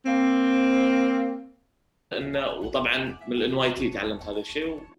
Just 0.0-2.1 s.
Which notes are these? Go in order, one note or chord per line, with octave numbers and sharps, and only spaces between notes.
A#3 C4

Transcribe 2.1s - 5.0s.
انه وطبعا من ال NYT تعلمت هذا الشيء